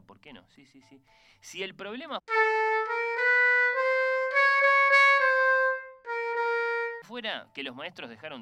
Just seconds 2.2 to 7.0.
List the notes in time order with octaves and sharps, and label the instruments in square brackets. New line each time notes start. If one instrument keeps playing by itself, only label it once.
[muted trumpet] A4
A#4
B4
C5
C#5
C#5
C#5
C5
A#4
A#4